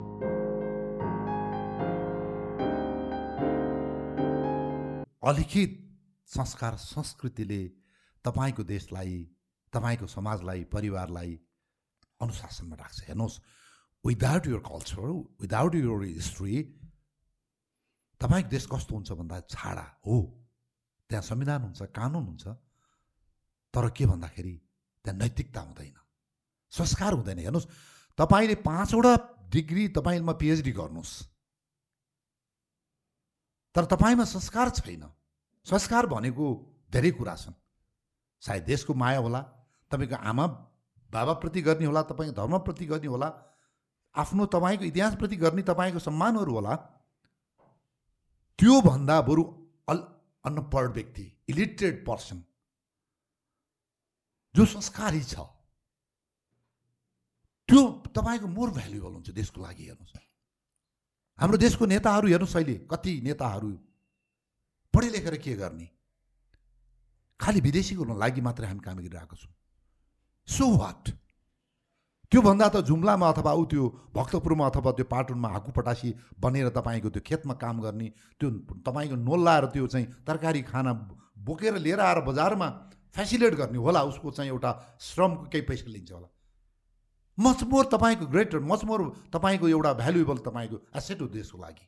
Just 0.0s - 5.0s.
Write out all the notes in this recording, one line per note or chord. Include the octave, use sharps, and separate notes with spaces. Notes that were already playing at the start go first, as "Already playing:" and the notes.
Already playing: G#1 G#2 F3 G#3 A#5
G#1 G#2 F3 G#3 C5
C5
G#1 G#2 F3 G#3 A#5
G#5
G5
G#1 G#2 F3 G#3 F5
D2 D3 G3 C4 D#4 G5
G5
D2 D3 G3 C4 D#4 F5
D2 D3 G3 C4 D#4 G5
G#5
C5